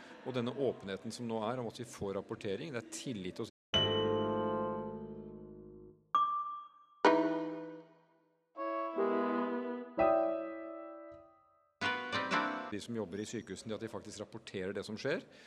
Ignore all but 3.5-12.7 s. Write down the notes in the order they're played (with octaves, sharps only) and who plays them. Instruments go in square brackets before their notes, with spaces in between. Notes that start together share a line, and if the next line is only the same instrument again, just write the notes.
[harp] G#1 G4 A#6 [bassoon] F3 [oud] A3 [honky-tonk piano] F#7
[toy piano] D6
[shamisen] E3 D#4 B4
[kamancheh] E4 [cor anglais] C#5
[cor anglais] G#3 [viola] B3 [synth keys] G4 A#4
[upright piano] E4 C#5 D5 E5 G5 D#6
[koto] B3 F4 F#4 A#4 B4
G3 C4 D#4 D5
A#3 C4 D4 E4 F#4 B4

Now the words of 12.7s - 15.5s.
de som jobber i sykehusene til at de faktisk rapporterer det som skjer,